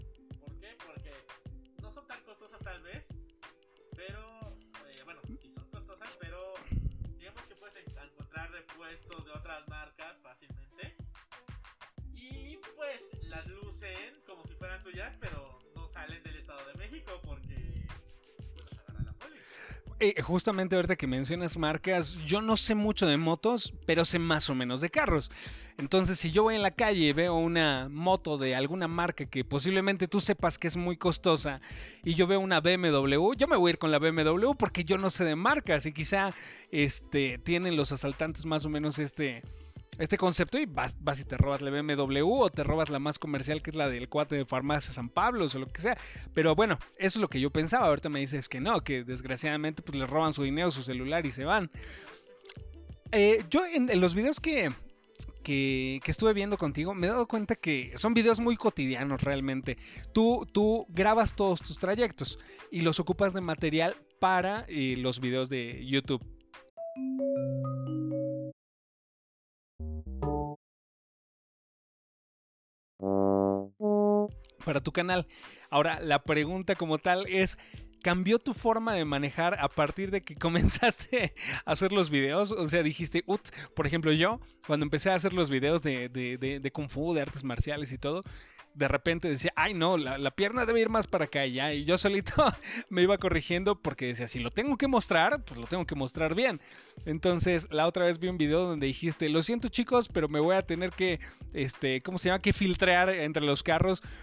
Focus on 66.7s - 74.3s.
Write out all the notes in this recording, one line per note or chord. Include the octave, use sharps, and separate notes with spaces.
E5
C4
C#5
C3
D#6
D#4
C#5
D#2
C2
D3
G2
G#3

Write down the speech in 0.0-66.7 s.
¿Por qué? Porque no son tan costosas tal vez, pero eh, bueno, sí son costosas, pero digamos que puedes en- encontrar repuestos de otras marcas fácilmente. Y pues las lucen como si fueran suyas, pero no salen del Estado de México porque pues, la poli. Eh, justamente ahorita que mencionas marcas, yo no sé mucho de motos, pero sé más o menos de carros. Entonces, si yo voy en la calle y veo una moto de alguna marca que posiblemente tú sepas que es muy costosa y yo veo una BMW, yo me voy a ir con la BMW porque yo no sé de marcas y quizá este tienen los asaltantes más o menos este este concepto y vas, vas y te robas la BMW o te robas la más comercial que es la del cuate de farmacia San Pablo o lo que sea. Pero bueno, eso es lo que yo pensaba. Ahorita me dices que no, que desgraciadamente pues les roban su dinero, su celular y se van. Eh, yo en, los videos que, que, que estuve viendo contigo me he dado cuenta que son videos muy cotidianos realmente. Tú, tú grabas todos tus trayectos y los ocupas de material para eh, los videos de YouTube